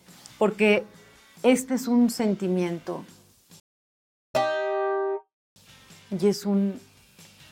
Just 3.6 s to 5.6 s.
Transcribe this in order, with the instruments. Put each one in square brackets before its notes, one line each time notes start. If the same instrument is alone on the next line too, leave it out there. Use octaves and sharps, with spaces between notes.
[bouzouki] D#4 G4